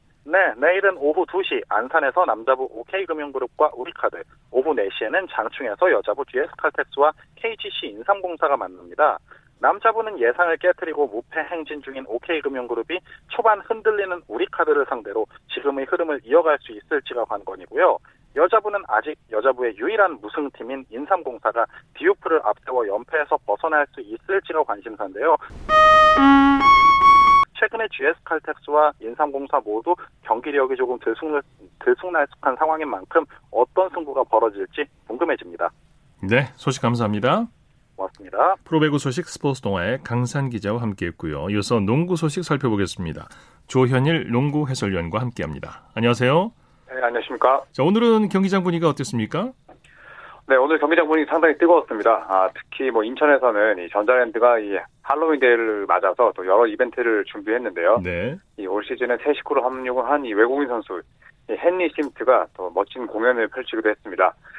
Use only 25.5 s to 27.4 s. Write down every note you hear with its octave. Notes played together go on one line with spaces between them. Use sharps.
D#5
C#4
C#6
C#6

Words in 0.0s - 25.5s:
네, 내일은 오후 2시 안산에서 남자부 OK금융그룹과 우리카드, 오후 4시에는 장충에서 여자부 GS칼텍스와 KGC 인삼공사가 만납니다. 남자부는 예상을 깨뜨리고 무패 행진 중인 OK금융그룹이 초반 흔들리는 우리카드를 상대로 지금의 흐름을 이어갈 수 있을지가 관건이고요. 여자부는 아직 여자부의 유일한 무승팀인 인삼공사가 디우프를 앞세워 연패에서 벗어날 수 있을지가 관심사인데요.